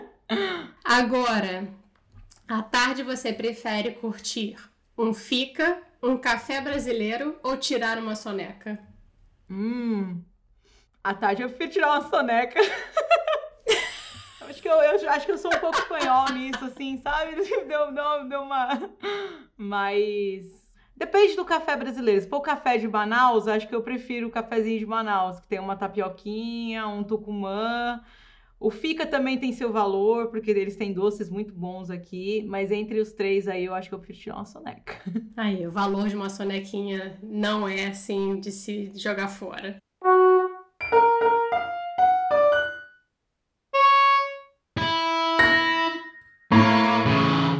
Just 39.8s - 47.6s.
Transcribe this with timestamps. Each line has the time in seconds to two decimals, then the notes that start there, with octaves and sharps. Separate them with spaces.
40.04 F#4
40.81 D7
40.92 A#4
41.21 A#4
41.52 F5
41.98 F#5
42.31 D5
42.52 F#6
43.75 C#5
44.77 E4
45.39 A#6
46.52 A2 A#3
47.06 C#3 E3